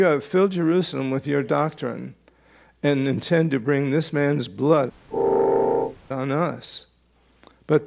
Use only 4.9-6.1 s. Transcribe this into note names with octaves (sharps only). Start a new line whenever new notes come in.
A#1 D#2 C3 G4 A4 A#4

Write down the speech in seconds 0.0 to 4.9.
have filled Jerusalem with your doctrine and intend to bring this man's blood